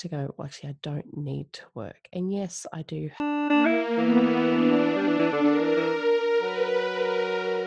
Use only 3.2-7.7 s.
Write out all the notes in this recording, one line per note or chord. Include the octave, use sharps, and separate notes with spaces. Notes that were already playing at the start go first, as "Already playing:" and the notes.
Already playing: D4
A#3 D4
E4
E3 B3
D4
G3
E3
E3
D3
D3 A#4
E3
E3
F#3 B4
A#4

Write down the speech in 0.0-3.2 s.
to go, well, actually, I don't need to work. And yes, I do